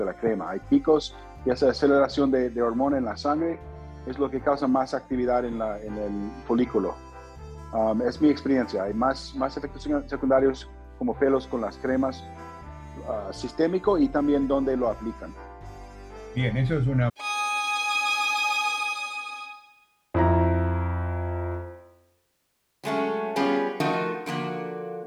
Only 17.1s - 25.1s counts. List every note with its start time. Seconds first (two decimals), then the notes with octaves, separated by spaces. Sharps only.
17.20 G#5 D#6
20.14 F2 E4 A#5
22.84 F#3 G#3 A3 C#4
23.36 G3 B3 C#4 F4 G#4
23.80 F3 A3 D#4 F4 F#4 A#4
24.26 D3 F3 A#3 F#4